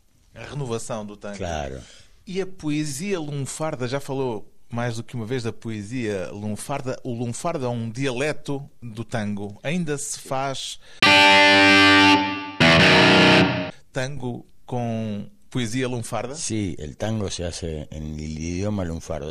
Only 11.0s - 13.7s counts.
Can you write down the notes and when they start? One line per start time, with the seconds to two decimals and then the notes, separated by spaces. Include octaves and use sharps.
11.03 D4 G4
12.61 E2
12.79 F#2 D#3